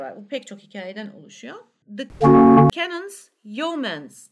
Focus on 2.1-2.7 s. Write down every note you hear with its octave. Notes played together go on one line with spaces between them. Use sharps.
D3 A#3 C#4 F#4